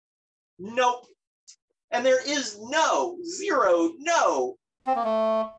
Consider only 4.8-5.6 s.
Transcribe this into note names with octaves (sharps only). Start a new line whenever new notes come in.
C4
A#3
A3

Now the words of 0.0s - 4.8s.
Nope. And there is no, zero, no